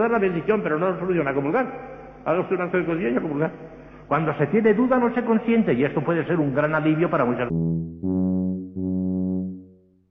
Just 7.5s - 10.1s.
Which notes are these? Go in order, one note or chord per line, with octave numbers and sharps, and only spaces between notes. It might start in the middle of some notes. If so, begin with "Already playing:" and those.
Already playing: E2
F#2
F#2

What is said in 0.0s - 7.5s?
dar la bendición, pero no la solución, a comulgar. Haga usted un acto de y a comulgar. Cuando se tiene duda no se consiente y esto puede ser un gran alivio para muchas